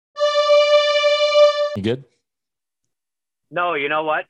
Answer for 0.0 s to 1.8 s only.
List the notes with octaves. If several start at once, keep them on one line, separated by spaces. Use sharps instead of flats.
D5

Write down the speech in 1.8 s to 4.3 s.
You good? No, you know what?